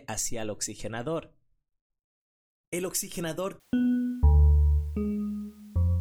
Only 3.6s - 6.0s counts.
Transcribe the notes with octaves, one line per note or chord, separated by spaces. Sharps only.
B3
D2
G#3
F2